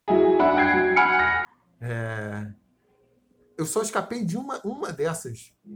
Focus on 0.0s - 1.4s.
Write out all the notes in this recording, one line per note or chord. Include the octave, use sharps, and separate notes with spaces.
F#3 E4 G#4
D4 E5 F#5 B5
F#5 G5 G#6 C7
F#3
F#5 G#5 B5 F6 C#7
A#6